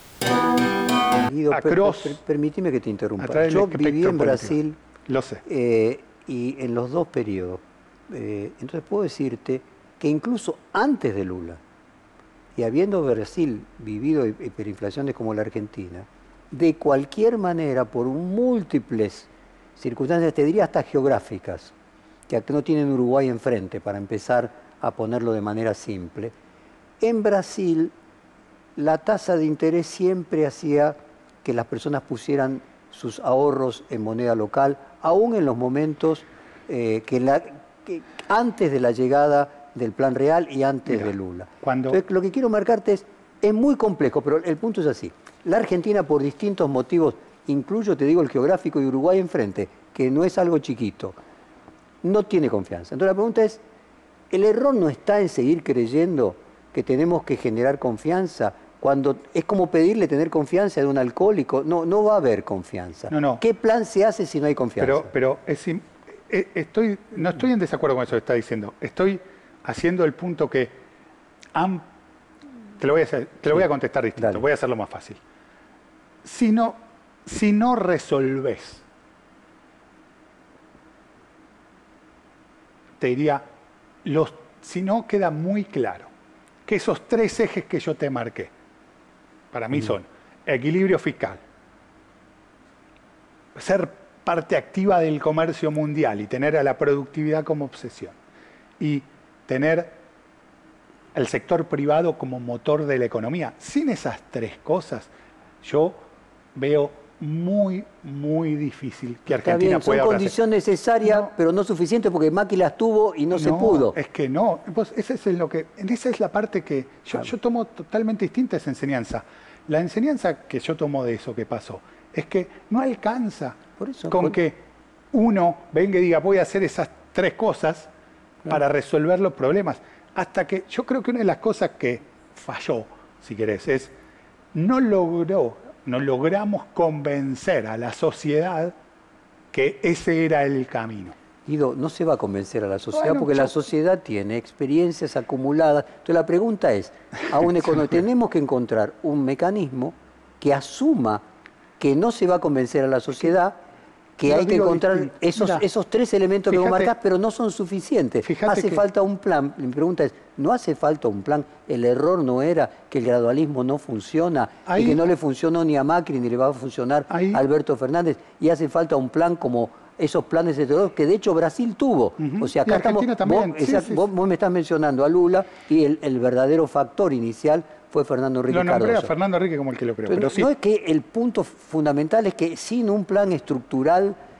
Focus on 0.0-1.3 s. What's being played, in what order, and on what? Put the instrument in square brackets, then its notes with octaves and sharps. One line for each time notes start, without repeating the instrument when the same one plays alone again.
[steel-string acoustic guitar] G3
[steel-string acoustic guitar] E3 [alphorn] B3
[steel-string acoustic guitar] G3 [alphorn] B3
[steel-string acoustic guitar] A3 [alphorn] B3
[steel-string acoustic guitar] A2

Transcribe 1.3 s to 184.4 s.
Guido, permíteme que te interrumpa. Yo viví en Brasil. Lo sé. Eh, y en los dos periodos. Eh, entonces puedo decirte que incluso antes de Lula, y habiendo Brasil vivido hiperinflaciones como la Argentina, de cualquier manera, por múltiples circunstancias, te diría hasta geográficas, que no tienen Uruguay enfrente, para empezar a ponerlo de manera simple, en Brasil, la tasa de interés siempre hacía que las personas pusieran sus ahorros en moneda local, aún en los momentos eh, que, antes de la llegada del Plan Real y antes de Lula. Entonces, lo que quiero marcarte es, es muy complejo, pero el punto es así. La Argentina, por distintos motivos, incluyo, te digo, el geográfico y Uruguay enfrente, que no es algo chiquito, no tiene confianza. Entonces la pregunta es, ¿el error no está en seguir creyendo que tenemos que generar confianza, cuando es como pedirle tener confianza de un alcohólico, no, no va a haber confianza. No, no. ¿Qué plan se hace si no hay confianza? Pero, pero es, eh, estoy, no estoy en desacuerdo con eso que está diciendo. Estoy haciendo el punto que te lo voy a, hacer, te lo voy a contestar distinto, voy a hacerlo más fácil. Si no, si no resolves, te diría, los, si no queda muy claro que esos tres ejes que yo te marqué, para mí son equilibrio fiscal, ser parte activa del comercio mundial y tener a la productividad como obsesión, y tener el sector privado como motor de la economía. Sin esas tres cosas, yo veo muy, muy difícil que Argentina pueda. Son condición necesaria, pero no suficiente porque Macri las tuvo y no, se pudo. Es que no. Pues esa es lo que, esa es la parte que yo, tomo totalmente distinta esa enseñanza. la enseñanza que yo tomo de eso que pasó es que no alcanza con que uno venga y diga voy a hacer esas tres cosas para resolver los problemas. Hasta que yo creo que una de las cosas que falló, si querés, es no logró, no logramos convencer a la sociedad que ese era el camino. Guido, no se va a convencer a la sociedad porque la sociedad tiene experiencias acumuladas. Entonces la pregunta es, aún cuando tenemos que encontrar un mecanismo que asuma que no se va a convencer a la sociedad, que hay que encontrar esos, esos tres elementos que vos marcás, pero no son suficientes. hace falta un plan. Mi pregunta es, ¿no hace falta un plan? El error no era que el gradualismo no funciona y que no le funcionó ni a Macri ni le va a funcionar a Alberto Fernández. Y hace falta un plan como esos planes de terror que de hecho Brasil tuvo. O sea, acá estamos, vos, vos, me estás mencionando a Lula y el, el verdadero factor inicial fue Fernando Enrique Lo nombré a Fernando Enrique como el que lo creó. Pero, no es que el punto fundamental es que sin un plan estructural